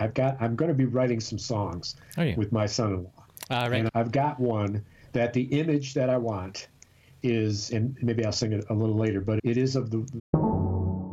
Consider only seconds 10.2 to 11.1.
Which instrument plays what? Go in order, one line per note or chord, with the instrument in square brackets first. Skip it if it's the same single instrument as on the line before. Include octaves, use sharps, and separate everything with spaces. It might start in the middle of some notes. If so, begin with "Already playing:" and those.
[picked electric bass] D#3
A3
F#2